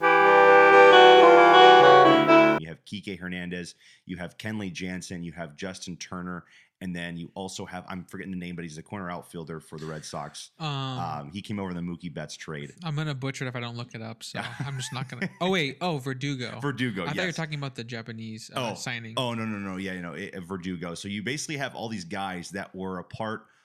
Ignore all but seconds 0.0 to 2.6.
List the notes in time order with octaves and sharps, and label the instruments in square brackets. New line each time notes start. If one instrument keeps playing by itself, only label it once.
[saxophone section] E3 G4
G2
E3
G2
E3 F#4
G2
F4
E3
F#4
G2
C#3 F#4
D2 E4
D2 E4